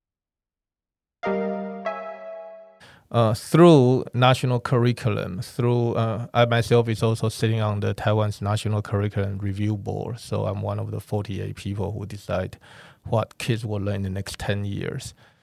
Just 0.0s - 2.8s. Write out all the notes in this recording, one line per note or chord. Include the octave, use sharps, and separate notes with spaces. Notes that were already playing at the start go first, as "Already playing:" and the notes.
G3 G4 A#4 D#5 F5
C#5 E5 G#5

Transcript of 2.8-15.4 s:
uh, through national curriculum. Through uh, I myself is also sitting on the Taiwan's National Curriculum Review Board. So I'm one of the 48 people who decide what kids will learn in the next 10 years.